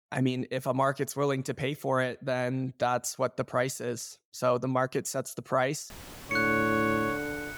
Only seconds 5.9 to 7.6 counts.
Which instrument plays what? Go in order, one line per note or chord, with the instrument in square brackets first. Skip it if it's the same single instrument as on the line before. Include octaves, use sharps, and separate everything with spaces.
[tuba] A2 [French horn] D3 [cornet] C#5 [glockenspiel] F#6 C#7